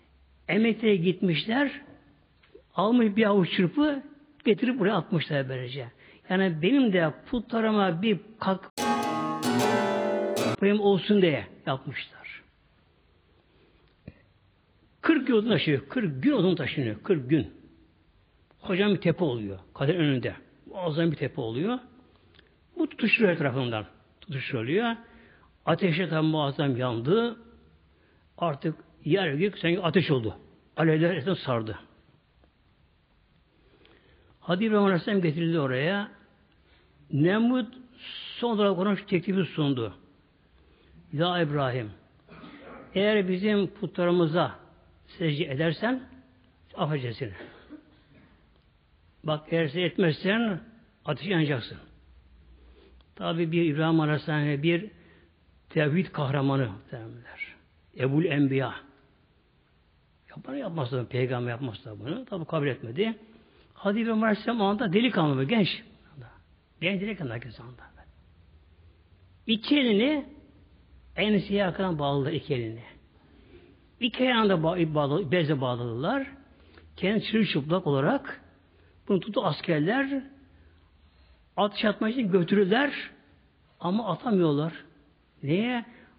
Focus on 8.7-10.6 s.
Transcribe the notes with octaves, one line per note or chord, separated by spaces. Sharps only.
E3 A#3 C4 G#4 C#5
D#3
E2 G3 F#4 F#5 A#5
G#3 A3 D4 F4 G4 B4
D#2 C3 F#3 B3 D#4 E5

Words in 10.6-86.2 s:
payım olsun diye yapmışlar. 40 gün odun taşıyor. 40 gün odun taşınıyor. 40 gün. Hocam bir tepe oluyor. Kader önünde. Muazzam bir tepe oluyor. Bu tutuşuyor etrafından. Tutuşuyor. Ateşe tam muazzam yandı. Artık yer gök sanki ateş oldu. Alevler etrafı sardı. Hadi İbrahim Aleyhisselam getirildi oraya. Nemrut son olarak ona şu teklifi sundu. Ya İbrahim eğer bizim putlarımıza secde edersen affedeceğiz. Bak eğer etmezsen ateş yanacaksın. Tabi bir İbrahim Aleyhisselam'a bir tevhid kahramanı derler. Ebul Enbiya. Yapar yapmaz da peygamber yapmaz da bunu. Tabi kabul etmedi. Hadi İbrahim Aleyhisselam anda delikanlı mı? Genç. Genç delikanlı herkes anda. İki elini enseye arkadan bağladı iki elini. İki ayağını bağlı, bezle bağladılar. Kendi çırılçıplak olarak bunu tutu askerler atış atmak için götürürler ama atamıyorlar. Niye?